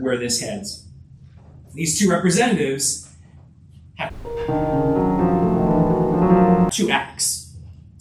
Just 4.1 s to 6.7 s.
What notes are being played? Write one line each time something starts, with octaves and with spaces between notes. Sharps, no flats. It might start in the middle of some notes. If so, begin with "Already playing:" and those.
A#4
D#3 D4
C#3 D4
F#3 F#4
F3 F#4
A3
D#3
E3 D4
F#4
F3 D4
F#3
F3
A#4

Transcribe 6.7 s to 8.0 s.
two acts.